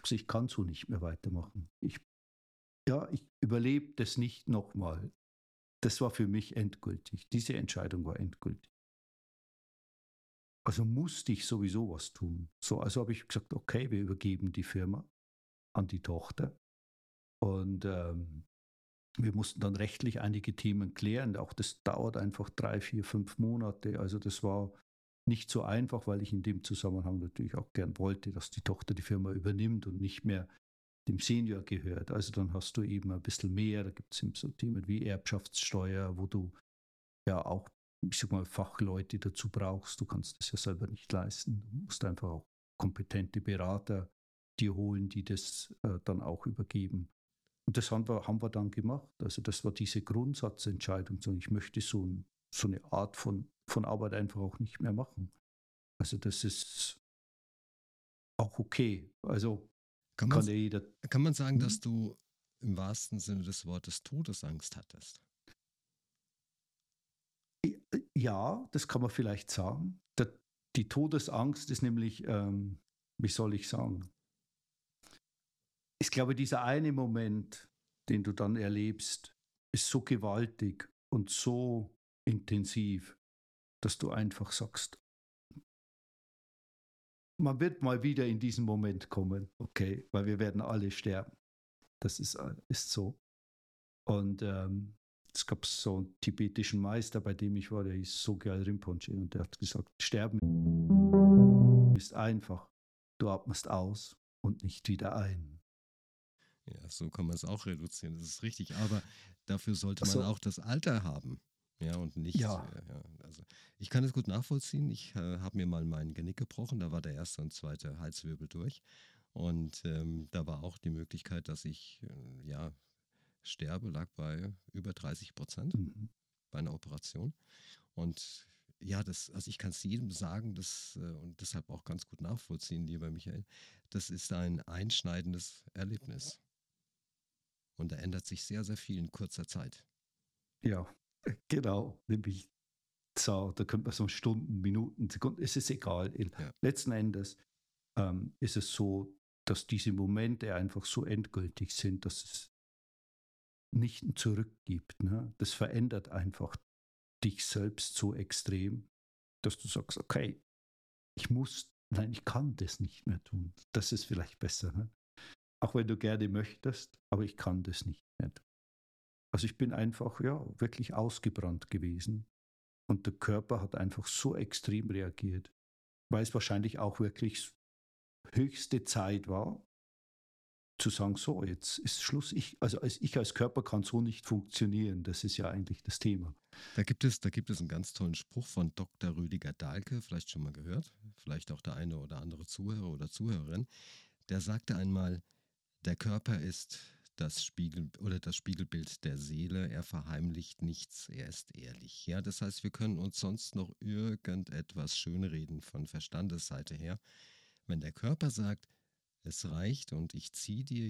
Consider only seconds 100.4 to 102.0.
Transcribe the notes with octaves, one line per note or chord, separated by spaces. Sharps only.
E2
E2
G3
G3
B2
B2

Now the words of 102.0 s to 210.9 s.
ist einfach. Du atmest aus und nicht wieder ein. Ja, so kann man es auch reduzieren, das ist richtig. Aber dafür sollte man so. auch das Alter haben. Ja, und nicht. Ja. Äh, ja also ich kann es gut nachvollziehen. Ich äh, habe mir mal meinen Genick gebrochen. Da war der erste und zweite Halswirbel durch. Und ähm, da war auch die Möglichkeit, dass ich äh, ja sterbe, lag bei über 30 Prozent mhm. bei einer Operation. Und ja, das, also ich kann es jedem sagen, das, äh, und deshalb auch ganz gut nachvollziehen, lieber Michael, das ist ein einschneidendes Erlebnis. Und da ändert sich sehr, sehr viel in kurzer Zeit. Ja, genau. Nämlich so, da könnte man so Stunden, Minuten, Sekunden, es ist egal. Ja. Letzten Endes ähm, ist es so, dass diese Momente einfach so endgültig sind, dass es nicht ein Zurück gibt. Ne? Das verändert einfach dich selbst so extrem, dass du sagst, okay, ich muss, nein, ich kann das nicht mehr tun. Das ist vielleicht besser. Ne? Auch wenn du gerne möchtest, aber ich kann das nicht mehr. Also ich bin einfach, ja, wirklich ausgebrannt gewesen. Und der Körper hat einfach so extrem reagiert, weil es wahrscheinlich auch wirklich höchste Zeit war, zu sagen, so, jetzt ist Schluss. Ich, also als ich als Körper kann so nicht funktionieren. Das ist ja eigentlich das Thema. Da gibt es, da gibt es einen ganz tollen Spruch von Dr. Rüdiger Dahlke, vielleicht schon mal gehört, vielleicht auch der eine oder andere Zuhörer oder Zuhörerin. Der sagte einmal, der Körper ist das Spiegel oder das Spiegelbild der Seele. Er verheimlicht nichts, er ist ehrlich. Ja, das heißt, wir können uns sonst noch irgendetwas schönreden von Verstandesseite her. Wenn der Körper sagt, es reicht und ich ziehe dir